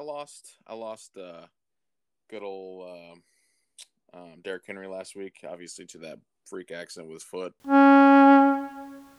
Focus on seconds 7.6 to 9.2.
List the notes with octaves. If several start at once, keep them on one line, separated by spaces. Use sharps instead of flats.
C#4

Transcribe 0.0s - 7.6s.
lost, I lost uh, good old uh, um, Derrick Henry last week, obviously to that freak accident with foot,